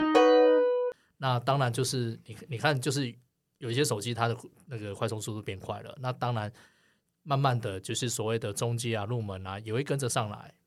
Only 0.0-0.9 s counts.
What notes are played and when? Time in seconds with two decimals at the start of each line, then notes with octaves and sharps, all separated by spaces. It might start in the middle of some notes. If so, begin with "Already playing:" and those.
Already playing: D#4
0.15 B4 C#5 F#5